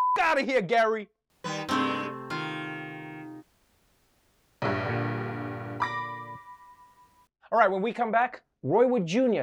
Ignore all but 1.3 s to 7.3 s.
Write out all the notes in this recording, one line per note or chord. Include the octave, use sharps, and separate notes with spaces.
D#3 G3 B4
G2 C3 G#3 A3 C4
D#3 F4
A#1 G2 C#5 E5
A#2 D3
B5 D6 A#6